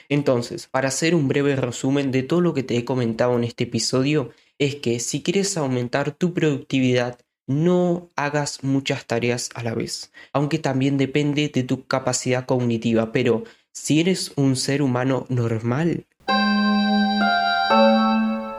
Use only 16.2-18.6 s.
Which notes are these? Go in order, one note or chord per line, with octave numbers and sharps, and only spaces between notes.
G#3 C5 G5
F5
A3 A4 C#5 E6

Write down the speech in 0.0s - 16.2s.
Entonces, para hacer un breve resumen de todo lo que te he comentado en este episodio, es que si quieres aumentar tu productividad, no hagas muchas tareas a la vez, aunque también depende de tu capacidad cognitiva, pero si eres un ser humano normal,